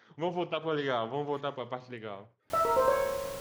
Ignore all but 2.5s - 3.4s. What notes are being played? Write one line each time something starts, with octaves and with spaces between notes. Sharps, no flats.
E5
A#4
C5
C#5